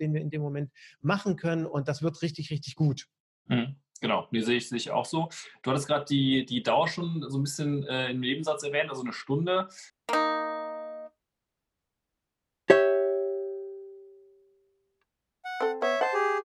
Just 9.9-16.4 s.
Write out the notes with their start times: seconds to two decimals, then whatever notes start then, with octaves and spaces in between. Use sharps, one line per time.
10.09 A#3 D#4
12.70 G4 C#5 E5
15.45 F#5
15.60 C4 A4
15.82 B3 C#5 E5
16.01 C5 D#5 F#5 A5
16.14 G4 G#4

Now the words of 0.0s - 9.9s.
den wir in dem Moment machen können und das wird richtig, richtig gut. Mhm. Genau, die sehe ich, sehe ich auch so. Du hattest gerade die, die Dauer schon so ein bisschen äh, im Nebensatz erwähnt, also eine Stunde.